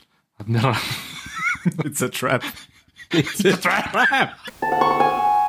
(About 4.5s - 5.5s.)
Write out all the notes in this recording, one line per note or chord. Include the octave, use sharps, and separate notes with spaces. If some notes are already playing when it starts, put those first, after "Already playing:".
A5
F#5
C#6
E6
G#5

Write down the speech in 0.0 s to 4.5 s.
Admiral. It's a trap. It's a trap.